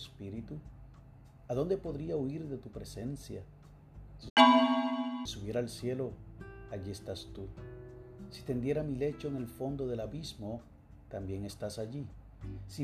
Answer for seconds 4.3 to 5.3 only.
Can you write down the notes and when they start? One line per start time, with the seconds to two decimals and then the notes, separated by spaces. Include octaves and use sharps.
4.37 B3 C4 E5 G#5 B5 C#6